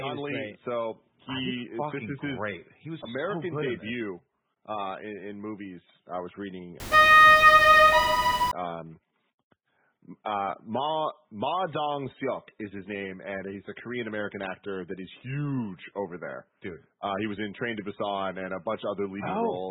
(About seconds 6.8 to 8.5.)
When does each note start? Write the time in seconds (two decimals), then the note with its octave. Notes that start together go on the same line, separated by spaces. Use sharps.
6.92 D#5
7.94 B5